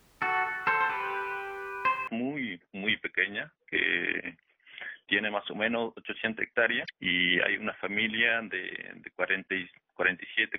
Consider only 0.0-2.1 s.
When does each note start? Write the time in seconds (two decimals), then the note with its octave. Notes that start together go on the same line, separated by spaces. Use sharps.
0.22 F#4 A4
0.67 A4 C5
0.81 C5
0.89 G4 B4
1.85 C5